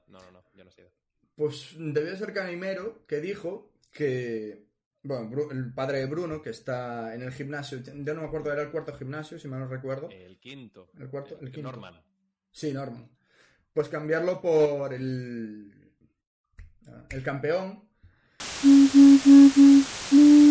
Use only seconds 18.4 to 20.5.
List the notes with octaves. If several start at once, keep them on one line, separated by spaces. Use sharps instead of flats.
C#4
C#4
C#4
C#4
C#4
D4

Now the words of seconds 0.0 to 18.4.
No, no, no, yo no he sido. Pues debió ser Canimero que dijo que. Bueno, Bru- el padre de Bruno, que está en el gimnasio, ya no me acuerdo, era el cuarto gimnasio, si mal no recuerdo. El quinto. ¿El cuarto? El quinto. Norman. Sí, Norman. Pues cambiarlo por el. El campeón.